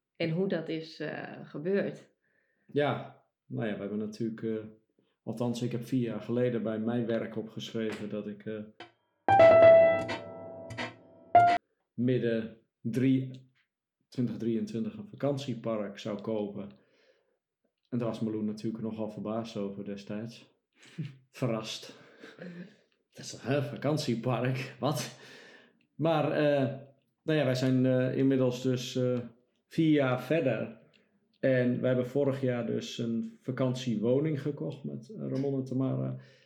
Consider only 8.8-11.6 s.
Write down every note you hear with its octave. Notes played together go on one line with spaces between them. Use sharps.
G5
E5
E5
E5
F5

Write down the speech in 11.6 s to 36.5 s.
midden drie, 2023 een vakantiepark zou kopen. En daar was Meloen natuurlijk nogal verbaasd over destijds. Verrast. Dat is een vakantiepark, wat? Maar uh, nou ja, wij zijn uh, inmiddels dus uh, vier jaar verder. En we hebben vorig jaar dus een vakantiewoning gekocht met Ramon en Tamara.